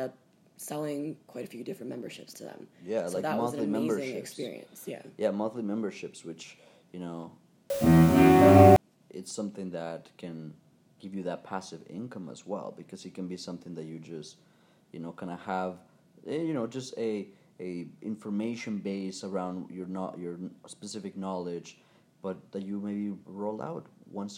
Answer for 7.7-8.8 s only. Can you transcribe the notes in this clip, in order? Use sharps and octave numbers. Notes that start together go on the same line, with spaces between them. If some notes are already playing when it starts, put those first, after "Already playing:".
Already playing: C#5
E2 E3
F#2 F#3
G2 D5
F#5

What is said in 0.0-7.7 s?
up selling quite a few different memberships to them. Yeah, so like that monthly was an amazing memberships. experience. Yeah. Yeah, monthly memberships, which you know,